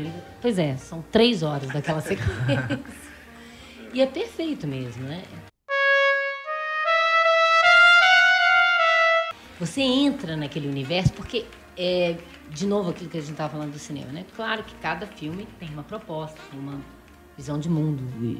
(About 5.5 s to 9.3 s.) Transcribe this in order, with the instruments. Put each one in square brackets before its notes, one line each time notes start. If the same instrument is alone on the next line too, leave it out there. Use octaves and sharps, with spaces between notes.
[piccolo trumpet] C#5
D#5
E5
E5
F5
F#5
F5
E5